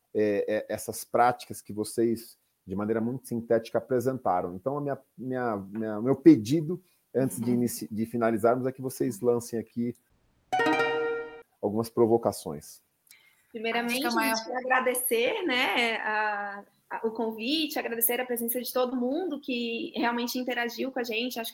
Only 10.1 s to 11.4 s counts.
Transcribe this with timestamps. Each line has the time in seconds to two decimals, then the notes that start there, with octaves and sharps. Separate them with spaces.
10.53 F#5
10.59 A#4
10.66 D#4
10.73 G5
10.79 A#4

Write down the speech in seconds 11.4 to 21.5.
algumas provocações. Primeiramente, maior... agradecer né, a, o convite, agradecer a presença de todo mundo que realmente interagiu com a gente, acho